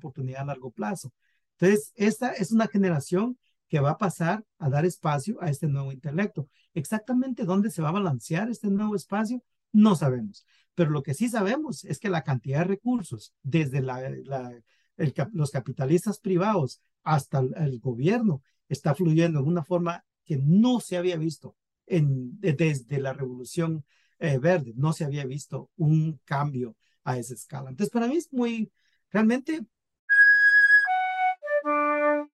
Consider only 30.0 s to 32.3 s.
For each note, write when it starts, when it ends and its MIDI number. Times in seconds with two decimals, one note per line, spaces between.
30.08 30.83 92
30.86 31.28 78
31.42 31.55 74
31.61 32.18 62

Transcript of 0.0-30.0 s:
oportunidad a largo plazo. Entonces, esta es una generación que va a pasar a dar espacio a este nuevo intelecto. Exactamente dónde se va a balancear este nuevo espacio, no sabemos. Pero lo que sí sabemos es que la cantidad de recursos, desde la, los capitalistas privados hasta el, gobierno está fluyendo en una forma que no se había visto en, desde la revolución eh, verde, no se había visto un cambio a esa escala. Entonces, para mí es muy, realmente